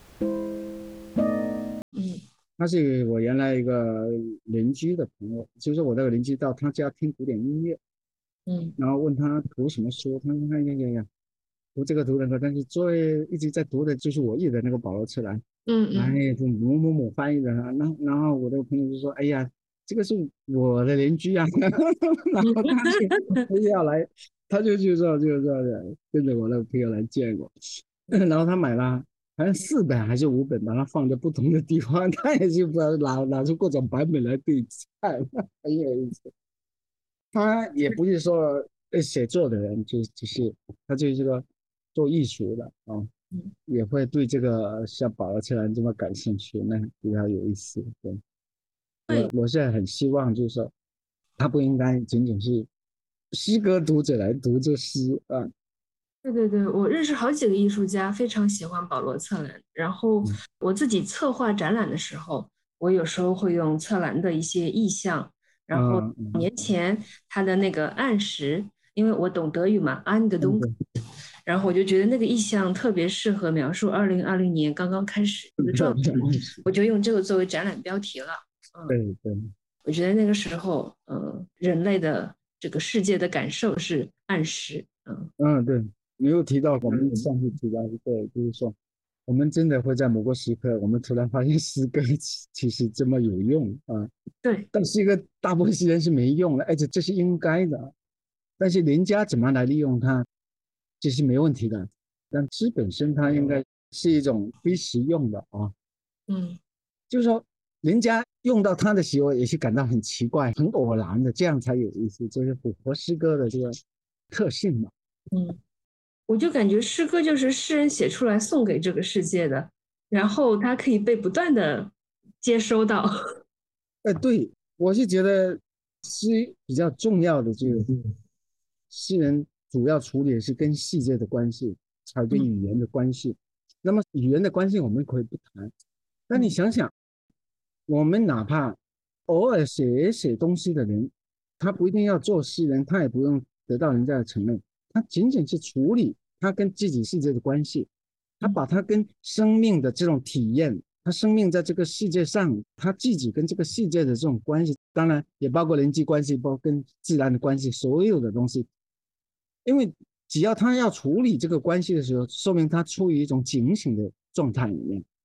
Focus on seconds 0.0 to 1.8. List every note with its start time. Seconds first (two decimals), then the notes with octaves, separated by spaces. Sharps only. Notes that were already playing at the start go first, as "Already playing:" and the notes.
0.21 G#3 E4 C5
1.16 A3 B3 D#4 D5 D#5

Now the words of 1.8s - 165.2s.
嗯，他是我原来一个邻居的朋友，就是我那个邻居到他家听古典音乐，嗯，然后问他读什么书，他说：“哎呀呀呀，读这个读那个，但是最一直在读的就是我译的那个保罗·策兰，嗯嗯，哎，就某某某翻译的，然然后我的朋友就说：哎呀。”这个是我的邻居啊， 然后他就要来，他就去说就是说跟着我那个朋友来见我，然后他买了好像四本还是五本，把它放在不同的地方，他也就不拿拿出各种版本来对看，很有意思。他也不是说写作的人，就只是他就是个做艺术的啊，也会对这个像保罗·切兰这么感兴趣，那比较有意思，对。我我现在很希望，就是说，他不应该仅仅是诗歌读者来读这诗啊。对对对，我认识好几个艺术家，非常喜欢保罗·策兰。然后我自己策划展览的时候，我有时候会用策兰的一些意象。然后年前他的那个暗时，因为我懂德语嘛，安德东，然后我就觉得那个意象特别适合描述二零二零年刚刚开始的状态，我就用这个作为展览标题了。对对，我觉得那个时候，嗯，人类的这个世界的感受是暗示，嗯嗯，对你又提到我们上次提到一个，就是说，我们真的会在某个时刻，我们突然发现诗歌其实这么有用啊，对，但是一个大部分时间是没用的，而且这是应该的，但是人家怎么来利用它，这是没问题的，但诗本身它应该是一种非实用的啊，嗯，就是说。人家用到它的时候，也是感到很奇怪、很偶然的，这样才有意思，就是符合诗歌的这个特性嘛。嗯，我就感觉诗歌就是诗人写出来送给这个世界的，然后它可以被不断的接收到。哎，对，我是觉得诗比较重要的就是，诗人主要处理的是跟世界的关系，才跟语言的关系。那么语言的关系我们可以不谈，那你想想。我们哪怕偶尔写写东西的人，他不一定要做诗人，他也不用得到人家的承认，他仅仅是处理他跟自己世界的关系，他把他跟生命的这种体验，他生命在这个世界上，他自己跟这个世界的这种关系，当然也包括人际关系，包括跟自然的关系，所有的东西，因为只要他要处理这个关系的时候，说明他处于一种警醒的状态里面，